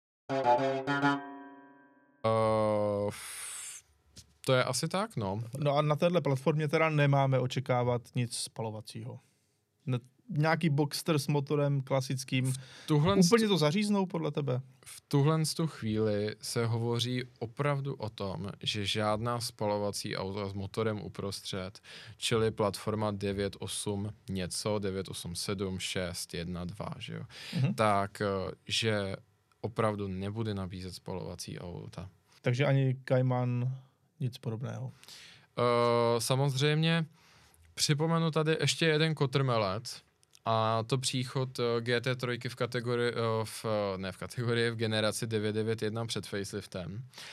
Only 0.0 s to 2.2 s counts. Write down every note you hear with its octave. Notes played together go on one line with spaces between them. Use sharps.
C3
A#2
C3
C#3
C#3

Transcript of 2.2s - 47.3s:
uh, to je asi tak, no. No a na téhle platformě teda nemáme očekávat nic spalovacího. Ne, nějaký Boxster s motorem klasickým. Tuhle Úplně to zaříznou podle tebe? V tuhle tu chvíli se hovoří opravdu o tom, že žádná spalovací auto s motorem uprostřed, čili platforma 9.8 něco, 9.8.7, 6, 1, 2, že jo, mm-hmm. tak eh, že opravdu nebude nabízet spalovací auta. Takže ani Cayman nic podobného. Uh, samozřejmě připomenu tady ještě jeden kotrmelet, a to příchod eh, GT3 v kategorii, eh, v, ne v kategorii, v generaci 991 před faceliftem,